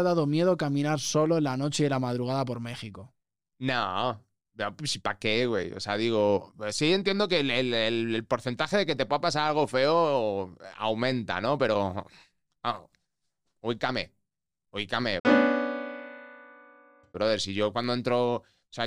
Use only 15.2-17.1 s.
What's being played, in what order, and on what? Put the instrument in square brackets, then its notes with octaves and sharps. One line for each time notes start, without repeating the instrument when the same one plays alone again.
[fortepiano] B3 C#4 D4